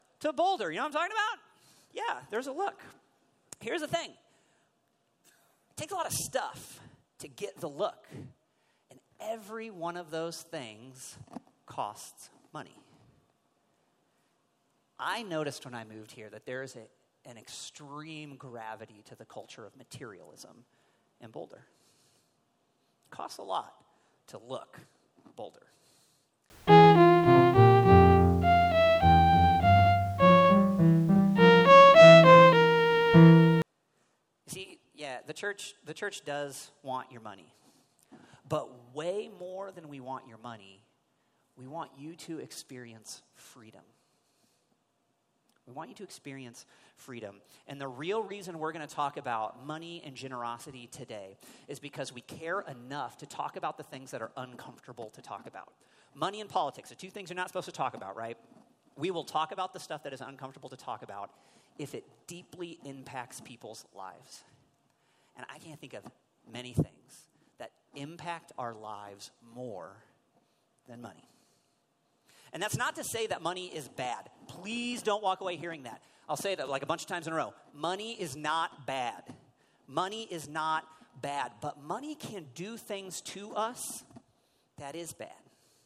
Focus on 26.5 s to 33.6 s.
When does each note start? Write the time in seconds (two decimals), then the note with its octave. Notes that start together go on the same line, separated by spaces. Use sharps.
26.68 E3 G#4
26.98 F4
27.26 C3 F4
27.56 A#2 G4
27.85 F2 G4
28.44 F5
28.74 E5
29.03 E2 G5
29.32 F2
29.62 G2 F5
30.20 F3 C#5
30.50 G3
30.79 E3
31.09 G3
31.38 F3 A#4
31.68 C#5
31.97 E3 E5
32.27 C5
32.56 A#4
33.14 E3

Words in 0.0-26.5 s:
to Boulder. You know what I'm talking about? Yeah, there's a look. Here's the thing it takes a lot of stuff to get the look, and every one of those things costs money. I noticed when I moved here that there is a, an extreme gravity to the culture of materialism in Boulder. It costs a lot to look Boulder.